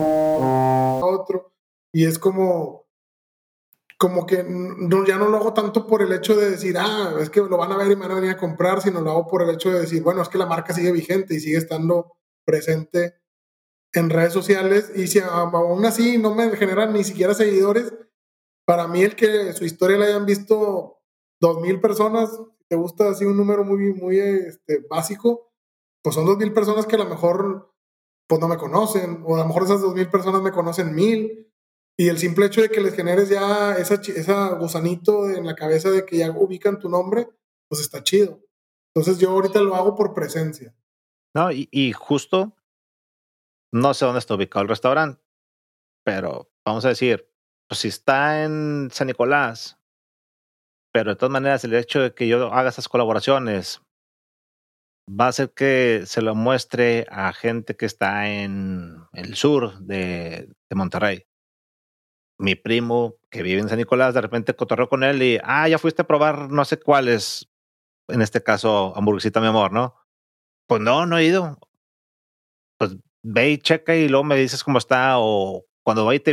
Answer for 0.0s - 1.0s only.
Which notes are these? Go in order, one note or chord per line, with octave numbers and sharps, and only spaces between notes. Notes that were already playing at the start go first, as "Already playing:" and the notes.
Already playing: D#3
C3